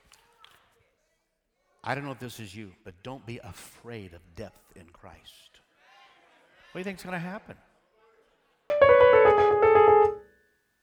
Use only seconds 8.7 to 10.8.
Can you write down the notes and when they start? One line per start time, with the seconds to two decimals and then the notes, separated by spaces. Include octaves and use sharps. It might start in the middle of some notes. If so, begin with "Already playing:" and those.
Already playing: D5
8.82 C#5
8.89 B4
9.01 B4
9.13 A4
9.25 G#4
9.38 G#4
9.51 G#4
9.62 A4
9.75 G#4
9.88 G#4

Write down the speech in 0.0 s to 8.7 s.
I don't know if this is you, but don't be afraid of depth in Christ. What do you think is going to happen?